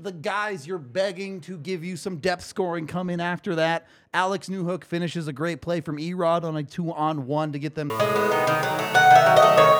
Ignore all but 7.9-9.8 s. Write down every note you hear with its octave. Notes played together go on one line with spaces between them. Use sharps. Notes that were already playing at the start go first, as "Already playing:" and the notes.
Already playing: A2
G#3
B3
D#3
D#3
F#3
A3
D#3 F#5
D#3 E5
F#3
D#5
A3
D#3 C#5